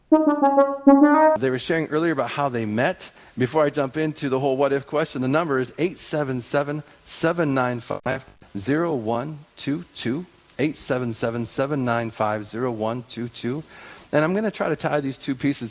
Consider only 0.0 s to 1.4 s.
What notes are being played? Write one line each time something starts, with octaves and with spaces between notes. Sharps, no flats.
D#4
D4
C#4
C#4
C#4
D4
D#4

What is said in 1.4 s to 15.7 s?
they were sharing earlier about how they met. Before I jump into the whole what if question, the number is 877 795 0122. 877 795 0122. And I'm going to try to tie these two pieces